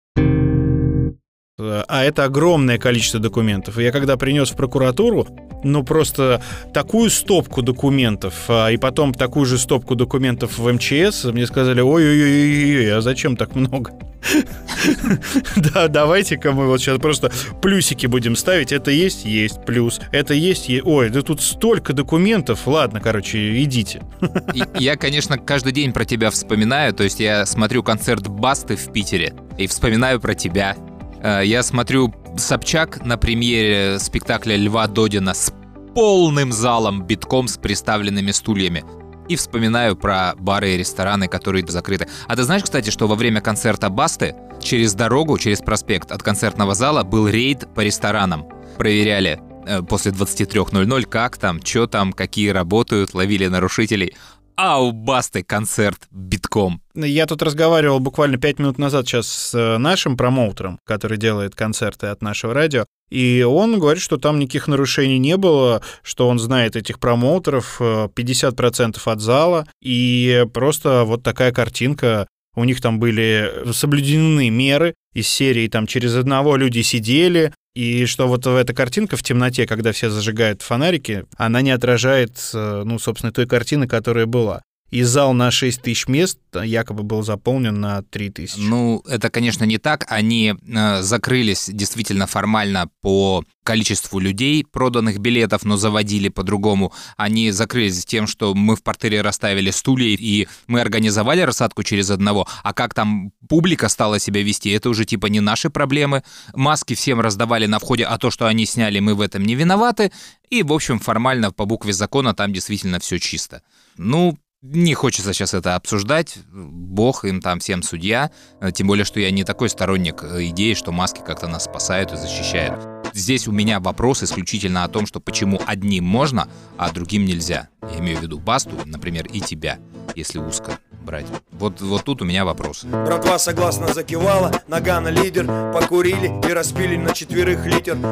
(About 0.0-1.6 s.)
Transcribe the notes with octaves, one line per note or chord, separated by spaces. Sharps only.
E1 C3 D#3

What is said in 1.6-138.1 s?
А это огромное количество документов. Я когда принес в прокуратуру, ну просто такую стопку документов, а, и потом такую же стопку документов в МЧС, мне сказали, ой-ой-ой, а зачем так много? Да, давайте-ка мы вот сейчас просто плюсики будем ставить. Это есть, есть плюс. Это есть, ой, да тут столько документов. Ладно, короче, идите. Я, конечно, каждый день про тебя вспоминаю. То есть я смотрю концерт Басты в Питере и вспоминаю про тебя. Э, я смотрю Собчак на премьере спектакля Льва Додина с полным залом, битком с приставленными стульями. И вспоминаю про бары и рестораны, которые закрыты. А ты знаешь, кстати, что во время концерта Басты через дорогу, через проспект от концертного зала был рейд по ресторанам. Проверяли э, после 23.00, как там, что там, какие работают, ловили нарушителей а у Басты концерт битком. Я тут разговаривал буквально пять минут назад сейчас с э, нашим промоутером, который делает концерты от нашего радио, и он говорит, что там никаких нарушений не было, что он знает этих промоутеров, 50% э, от зала, и просто вот такая картинка у них там были соблюдены меры из серии, там через одного люди сидели, и что вот эта картинка в темноте, когда все зажигают фонарики, она не отражает, э, ну, собственно, той картины, которая была. И зал на 6 тысяч мест якобы был заполнен на 3 тысячи. Ну, это, конечно, не так. Они э, закрылись действительно формально по количеству людей, проданных билетов, но заводили по-другому. Они закрылись тем, что мы в портере расставили стулья, и мы организовали рассадку через одного. А как там публика стала себя вести, это уже типа не наши проблемы. Маски всем раздавали на входе, а то, что они сняли, мы в этом не виноваты. И, в общем, формально по букве закона там действительно все чисто. Ну, не хочется сейчас это обсуждать. Бог им там всем судья. Тем более, что я не такой сторонник э, идеи, что маски как-то нас спасают и защищают. Здесь у меня вопрос исключительно о том, что почему одним можно, а другим нельзя. Я имею в виду Басту, например, и тебя, если узко брать. Вот, вот тут у меня вопрос. Братва согласно закивала, нога на лидер Покурили и распили на четверых литер